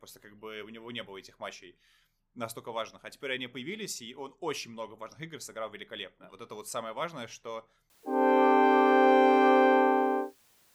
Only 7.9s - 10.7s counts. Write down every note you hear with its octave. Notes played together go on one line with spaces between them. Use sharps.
C4 D4 G4 A4 C5 G5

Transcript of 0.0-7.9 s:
просто как бы у него не было этих матчей настолько важных. А теперь они появились, и он очень много важных игр сыграл великолепно. Вот это вот самое важное, что